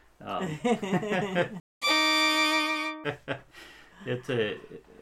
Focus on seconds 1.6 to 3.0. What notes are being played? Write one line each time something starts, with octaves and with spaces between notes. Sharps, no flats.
D#4 D6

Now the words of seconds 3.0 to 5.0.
it's a